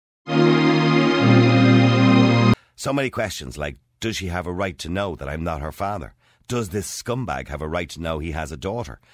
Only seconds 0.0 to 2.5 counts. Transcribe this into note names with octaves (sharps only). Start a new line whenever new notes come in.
D#3 A#3 C#4 F4 C6 D#6
A#2 G3 C4 F4
A#2 G3 A#3 C6 D#6